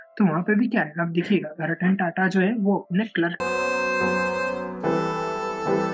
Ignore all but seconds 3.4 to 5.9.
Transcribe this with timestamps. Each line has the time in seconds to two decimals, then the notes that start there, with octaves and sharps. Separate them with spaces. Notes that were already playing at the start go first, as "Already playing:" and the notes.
Already playing: F#2 F#3 B3 C5
4.00 F#2 F#3 B3
4.83 E3 G3 C4 G4 A4 B4
5.66 E3 G3 C4 G4 B4